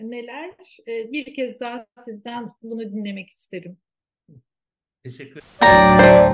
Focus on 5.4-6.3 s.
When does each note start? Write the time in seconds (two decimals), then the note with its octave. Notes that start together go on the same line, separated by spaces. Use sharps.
5.61 A1 D2 F#3 D5 G5 A#5
5.99 A3 C5